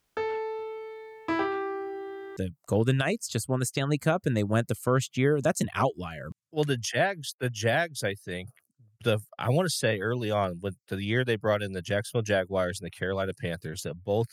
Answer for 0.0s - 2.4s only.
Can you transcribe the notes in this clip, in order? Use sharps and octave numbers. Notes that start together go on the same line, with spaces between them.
A4
E4
G4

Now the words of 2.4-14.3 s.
the Golden Knights just won the Stanley Cup and they went the first year. That's an outlier. Well, the Jags, the Jags, I think the I want to say early on with the year they brought in the Jacksonville Jaguars and the Carolina Panthers that both